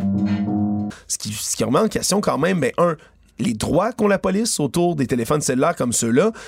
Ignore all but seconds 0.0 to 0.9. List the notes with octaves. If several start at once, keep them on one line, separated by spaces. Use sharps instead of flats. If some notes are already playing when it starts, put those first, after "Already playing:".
Already playing: G2
G#2
G#2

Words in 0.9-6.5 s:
Ce qui, ce qui remet en question quand même, ben, un, les droits qu'ont la police autour des téléphones cellulaires comme ceux-là,